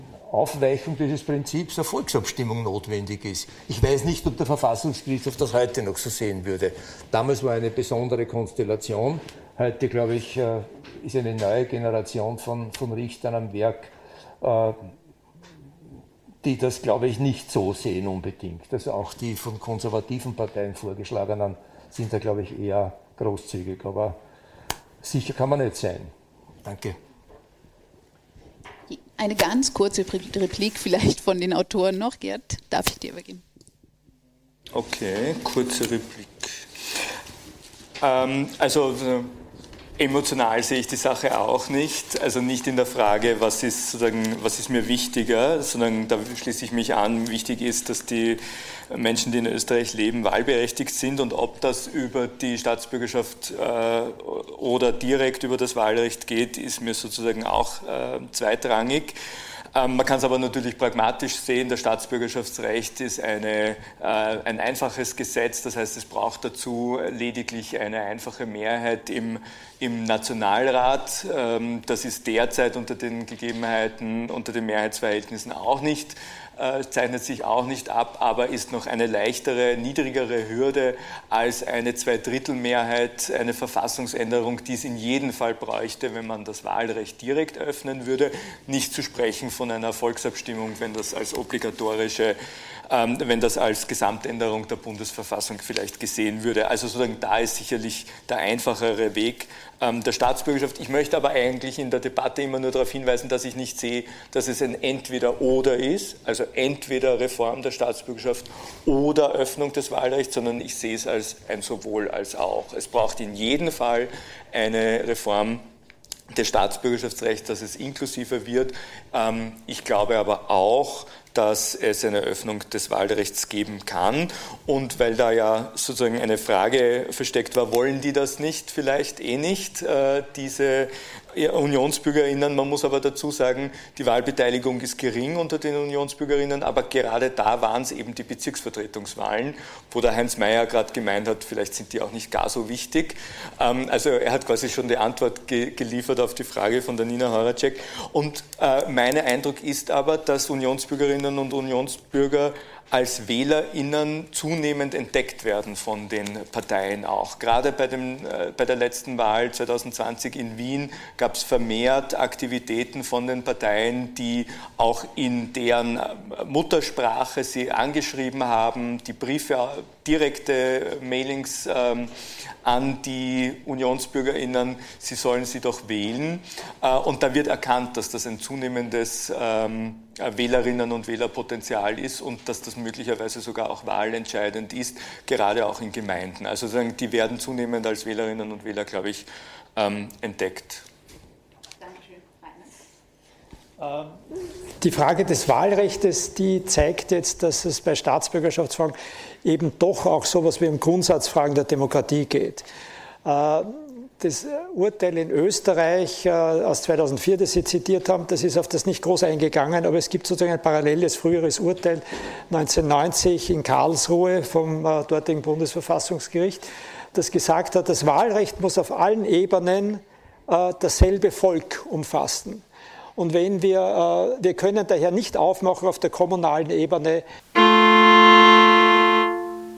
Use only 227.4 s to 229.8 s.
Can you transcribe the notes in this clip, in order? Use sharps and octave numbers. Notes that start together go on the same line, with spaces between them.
A3 F4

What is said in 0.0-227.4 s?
Aufweichung dieses Prinzips eine Volksabstimmung notwendig ist. Ich weiß nicht, ob der Verfassungsgerichtshof das heute noch so sehen würde. Damals war eine besondere Konstellation. Heute, glaube ich, äh, ist eine neue Generation von, von Richtern am Werk, äh, die das, glaube ich, nicht so sehen unbedingt. Also auch die von konservativen Parteien vorgeschlagenen sind da, glaube ich, eher großzügig. Aber sicher kann man nicht sein. Danke. Eine ganz kurze Replik vielleicht von den Autoren noch. Gerd, darf ich dir übergeben? Okay, kurze Replik. Ähm, also Emotional sehe ich die Sache auch nicht. Also nicht in der Frage, was ist, sozusagen, was ist mir wichtiger, sondern da schließe ich mich an. Wichtig ist, dass die Menschen, die in Österreich leben, wahlberechtigt sind und ob das über die Staatsbürgerschaft äh, oder direkt über das Wahlrecht geht, ist mir sozusagen auch äh, zweitrangig. Ähm, man kann es aber natürlich pragmatisch sehen. Das Staatsbürgerschaftsrecht ist eine, äh, ein einfaches Gesetz. Das heißt, es braucht dazu lediglich eine einfache Mehrheit im, im Nationalrat. Ähm, das ist derzeit unter den Gegebenheiten, unter den Mehrheitsverhältnissen auch nicht äh, zeichnet sich auch nicht ab, aber ist noch eine leichtere, niedrigere Hürde als eine Zweidrittelmehrheit, eine Verfassungsänderung, die es in jedem Fall bräuchte, wenn man das Wahlrecht direkt öffnen würde. Nicht zu sprechen von einer Volksabstimmung, wenn das als obligatorische ähm, wenn das als Gesamtänderung der Bundesverfassung vielleicht gesehen würde. Also sozusagen da ist sicherlich der einfachere Weg der Staatsbürgerschaft. Ich möchte aber eigentlich in der Debatte immer nur darauf hinweisen, dass ich nicht sehe, dass es ein Entweder-Oder ist, also entweder Reform der Staatsbürgerschaft oder Öffnung des Wahlrechts, sondern ich sehe es als ein sowohl als auch. Es braucht in jedem Fall eine Reform des Staatsbürgerschaftsrechts, dass es inklusiver wird. Ähm, ich glaube aber auch, dass es eine Öffnung des Wahlrechts geben kann. Und weil da ja sozusagen eine Frage versteckt war, wollen die das nicht, vielleicht eh nicht, äh, diese Unionsbürgerinnen. Man muss aber dazu sagen, die Wahlbeteiligung ist gering unter den Unionsbürgerinnen, aber gerade da waren es eben die Bezirksvertretungswahlen, wo der Heinz Mayer gerade gemeint hat, vielleicht sind die auch nicht gar so wichtig. Ähm, also er hat quasi schon die Antwort geliefert auf die Frage von der Nina Horacek. Und äh, mein Eindruck ist aber, dass Unionsbürgerinnen und Unionsbürger als WählerInnen zunehmend entdeckt werden von den Parteien auch. Gerade bei, dem, äh, bei der letzten Wahl 2020 in Wien gab es vermehrt Aktivitäten von den Parteien, die auch in deren äh, Muttersprache sie angeschrieben haben, die Briefe, direkte Mailings ähm, an die UnionsbürgerInnen, sie sollen sie doch wählen. Äh, und da wird erkannt, dass das ein zunehmendes ähm, Wählerinnen und Wählerpotenzial ist und dass das möglicherweise sogar auch wahlentscheidend ist, gerade auch in Gemeinden. Also die werden zunehmend als Wählerinnen und Wähler, glaube ich, ähm, entdeckt. Ähm, die Frage des Wahlrechts, die zeigt jetzt, dass es bei Staatsbürgerschaftsfragen eben doch auch so etwas wie um Grundsatzfragen der Demokratie geht. Äh, das Urteil in Österreich äh, aus 2004, das Sie zitiert haben, das ist auf das nicht groß eingegangen, aber es gibt sozusagen ein paralleles früheres Urteil 1990 in Karlsruhe vom äh, dortigen Bundesverfassungsgericht, das gesagt hat, das Wahlrecht muss auf allen Ebenen dasselbe Volk umfassen. Und wenn wir, äh, wir können daher nicht aufmachen auf der kommunalen Ebene,